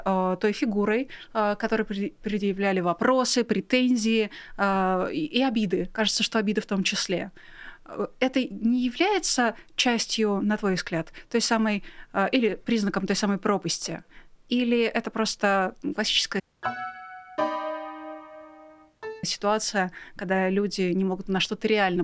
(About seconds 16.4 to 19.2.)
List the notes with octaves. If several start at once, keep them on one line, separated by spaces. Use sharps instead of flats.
F#5 E6 F#6 G#6
D#4 D5 D#5 G5 B5
A4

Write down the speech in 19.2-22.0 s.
ситуация, когда люди не могут на что-то реально